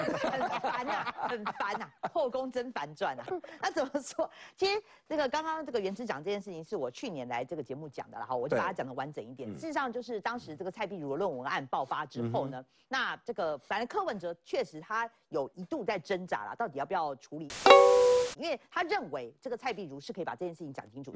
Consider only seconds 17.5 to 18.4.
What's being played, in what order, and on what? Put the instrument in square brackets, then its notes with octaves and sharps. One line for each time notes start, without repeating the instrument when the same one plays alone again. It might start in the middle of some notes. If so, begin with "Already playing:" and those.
[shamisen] G4 C#5 [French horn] B4